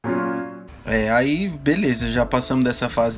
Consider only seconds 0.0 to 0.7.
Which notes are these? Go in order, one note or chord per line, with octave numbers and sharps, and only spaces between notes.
A#2 F#3 C#4 F4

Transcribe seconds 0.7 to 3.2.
É, aí, beleza, já passamos dessa fase